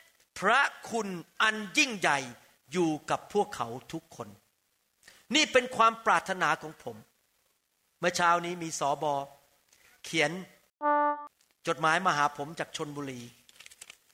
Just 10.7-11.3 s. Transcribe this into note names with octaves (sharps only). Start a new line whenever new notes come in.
D4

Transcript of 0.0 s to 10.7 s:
พระคุณอันยิ่งใหญ่อยู่กับพวกเขาทุกคนนี่เป็นความปรารถนาของผมเมื่อเช้านี้มีสอบอเขียน